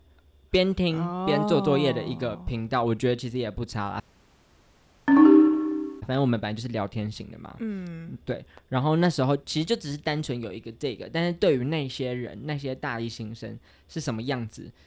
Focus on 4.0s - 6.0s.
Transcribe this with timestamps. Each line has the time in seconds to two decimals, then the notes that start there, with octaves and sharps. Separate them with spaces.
5.08 C#4
5.17 D#4
5.25 G4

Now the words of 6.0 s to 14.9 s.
反正我们本来就是聊天型的嘛，嗯，对。然后那时候其实就只是单纯有一个这个，但是对于那些人，那些大一新生是什么样子，